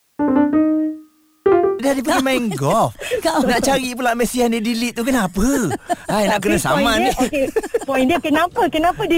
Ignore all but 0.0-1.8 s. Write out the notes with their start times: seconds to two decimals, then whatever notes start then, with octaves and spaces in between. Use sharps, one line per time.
0.19 D4
0.28 C4
0.36 D4
0.53 D#4
1.46 G4
1.52 F4
1.63 G4